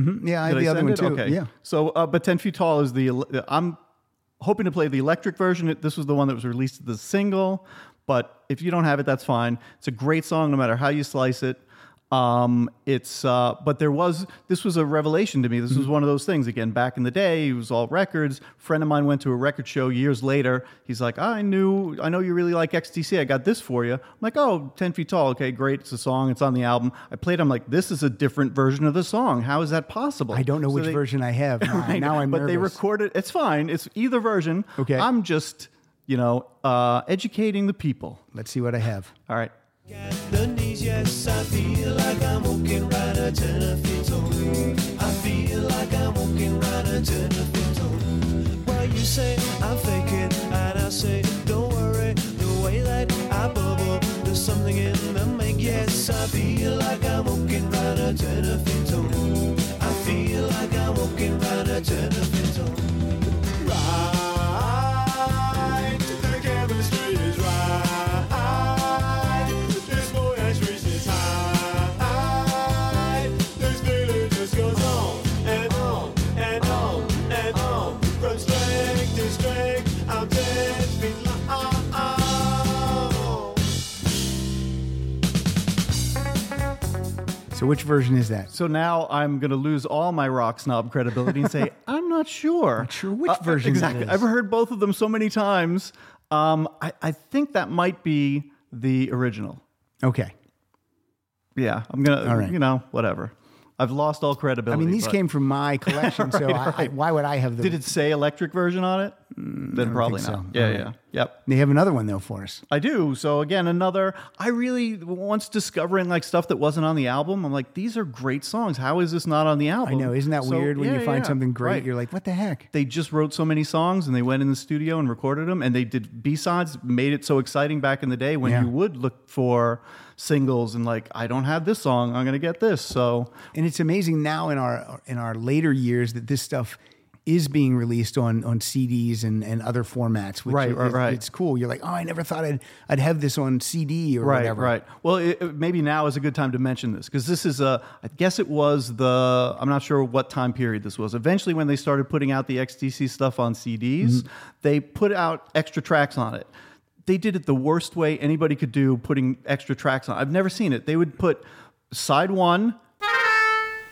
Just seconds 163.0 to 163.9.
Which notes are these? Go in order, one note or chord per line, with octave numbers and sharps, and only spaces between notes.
G#4
A#4
C5
A#4
A4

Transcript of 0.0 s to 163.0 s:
Yeah, I Did the other one it? too. Okay. Yeah. So, uh, but 10 Feet Tall is the. I'm hoping to play the electric version. This was the one that was released as the single. But if you don't have it, that's fine. It's a great song no matter how you slice it. Um, it's uh, but there was this was a revelation to me. This was Mm-hmm. one of those things again back in the day. It was all records. friend of mine went to a record show years later. He's like, I knew, I know you really like XTC. I got this for you. I'm like, oh, 10 feet tall. Okay, great. It's a song. It's on the album. I played. I'm like, this is a different version of the song. How is that possible? I don't know So which they- version I have. Now, Right. now I'm but they recorded. It's fine. It's either version. Okay. I'm just, you know, uh, educating the people. Let's see what I have. All right. Got the knees, yes, I feel like I'm walking right a ten feet tall. I feel like I'm walking right a ten feet tall. Well, you say I'm faking, and I say, don't worry. The way that I bubble, there's something in the make. Yes, I feel like I'm walking right a ten feet tall. I feel like I'm walking right a ten feet So, which version is that? So now I'm going to lose all my rock snob credibility and say I'm not sure. Not sure which version exactly. is. I've heard both of them so many times. Um, I, I think that might be the original. Okay. Yeah, I'm gonna. All right. You know, whatever. I've lost all credibility. I mean, these but- came from my collection, so I, I, why would I have the? Did it say electric version on it? Mm, then probably not. so. Yeah, right. yeah, yep. They have another one though for us. I do. So again, another. I really once discovering like stuff that wasn't on the album. I'm like, these are great songs. How is this not on the album? I know, isn't that So, weird when yeah, you find yeah, something great? right. You're like, what the heck? they just wrote so many songs and they went in the studio and recorded them and they did b-sides made it so exciting back in the day when Yeah. you would look for singles and like i don't have this song i'm gonna get this so And it's amazing now in our in our later years that this stuff is being released on on CDs and, and other formats. Which Right, is, right, right. It's cool. You're like, oh, I never thought I'd I'd have this on CD or right whatever. right well it, it- maybe now is a good time to mention this because this is a i guess it was the i'm not sure what time period this was eventually when they started putting out the xtc stuff on cds Mm-hmm. they put out extra tracks on it they did it the worst way anybody could do putting extra tracks on i've never seen it they would put side one